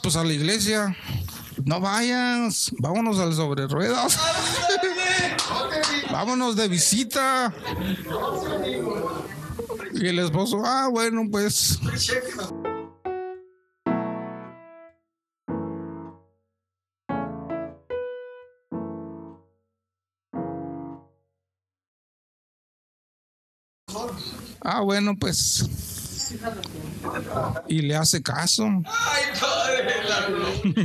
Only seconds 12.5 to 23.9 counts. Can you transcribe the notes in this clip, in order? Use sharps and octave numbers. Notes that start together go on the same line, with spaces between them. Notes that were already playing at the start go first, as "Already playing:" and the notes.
Already playing: F#2 E3 A3
A4
F#4
B2 F#3 A3 E4
F#2 E3 A3
E2 C#3 A3 C#4
E4
B4
F#2 E3 A3
F#2 C#3 E3